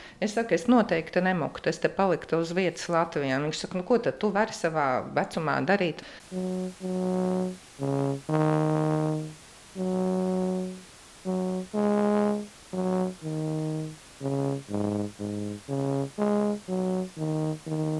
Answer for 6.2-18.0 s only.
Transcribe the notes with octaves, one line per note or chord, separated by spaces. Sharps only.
F#3
F#3
C#3
D#3
F#3
F#3
G#3
F#3
D#3
C#3
G#2
G#2
C#3
G#3
F#3
D#3
D#3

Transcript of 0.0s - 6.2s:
Es saku, es noteikti nemuktu, es te paliktu uz vietas Latvijā. Un viņš saka, nu ko tad tu vari savā vecumā darīt?